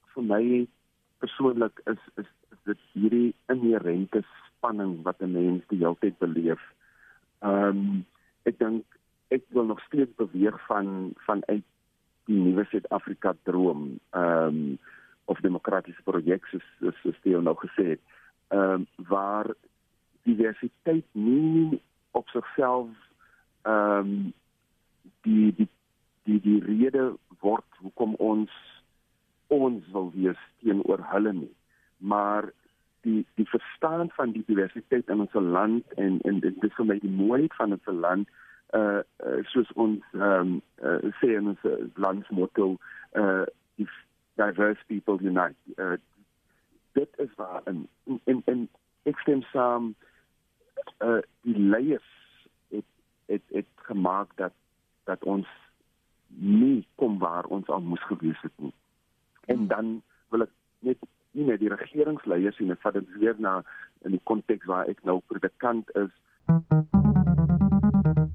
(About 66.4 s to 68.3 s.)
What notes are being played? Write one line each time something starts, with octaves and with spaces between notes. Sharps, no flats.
E3
D#3
F1 D#2 D3 G3
G#3
F#3
F3
E3
F3
G3
G3
G#3
G3
D#3
D#3